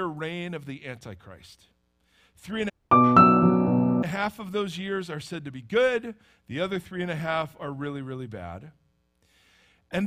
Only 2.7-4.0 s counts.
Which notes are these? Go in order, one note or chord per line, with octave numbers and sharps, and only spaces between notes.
B2 D6
F#3 E6
F#3
B2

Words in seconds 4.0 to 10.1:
a half of those years are said to be good, the other three and a half are really, really bad. And